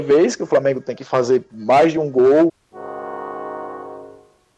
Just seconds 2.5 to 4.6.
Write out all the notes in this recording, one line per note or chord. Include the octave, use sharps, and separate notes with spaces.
C#2 G#2 D#3 F#4